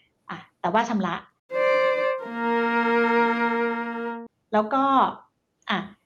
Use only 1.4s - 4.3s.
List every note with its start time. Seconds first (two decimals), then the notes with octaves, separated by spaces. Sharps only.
1.53 C5 D5
2.24 A#3 A#4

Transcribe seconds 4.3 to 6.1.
แล้วก็อะ